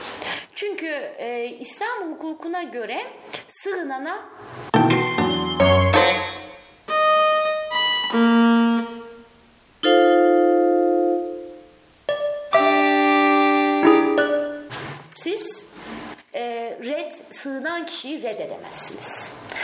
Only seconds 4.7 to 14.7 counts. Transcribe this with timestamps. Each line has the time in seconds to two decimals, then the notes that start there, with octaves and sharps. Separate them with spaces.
4.74 B2 D#3 E3 A4 G5
4.91 F#4 C6
5.18 E2 F#3 D4
5.60 F#2 C#5 C#7
5.94 D#4 F4 A4 C5 C#5 F#5
6.89 D#5
7.71 B5
8.12 A#3
9.83 D#4 F4 A4 C5 F5
12.09 D5
12.53 D4 G4 E5 D6
13.83 D#4 E4 G#4
14.18 D5 F#6